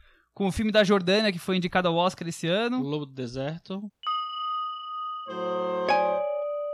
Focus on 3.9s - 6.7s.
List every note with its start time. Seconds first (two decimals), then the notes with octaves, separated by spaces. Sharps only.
4.03 D#6 F#7
5.28 A2 F#3 C5
5.89 C#5 D5 G#5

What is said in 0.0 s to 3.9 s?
com o filme da Jordânia, que foi indicado ao Oscar esse O ano. Lobo do Deserto.